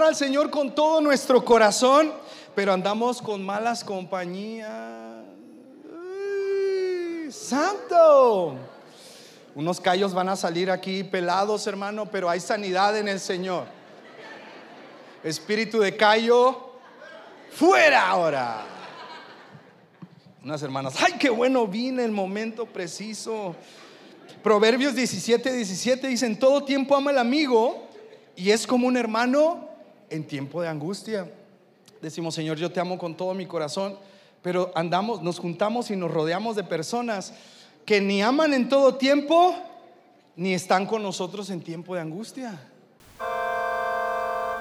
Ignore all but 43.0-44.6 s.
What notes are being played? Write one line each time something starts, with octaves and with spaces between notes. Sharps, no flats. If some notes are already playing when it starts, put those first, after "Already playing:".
A3 A#3 C5 D6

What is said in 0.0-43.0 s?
al Señor con todo nuestro corazón, pero andamos con malas compañías. santo. Unos callos van a salir aquí pelados, hermano, pero hay sanidad en el Señor. Espíritu de callo, fuera ahora. Unas hermanas, ay, qué bueno, vine el momento preciso. Proverbios 17, 17 dicen, todo tiempo ama el amigo y es como un hermano en tiempo de angustia. Decimos, Señor, yo te amo con todo mi corazón, pero andamos, nos juntamos y nos rodeamos de personas que ni aman en todo tiempo, ni están con nosotros en tiempo de angustia.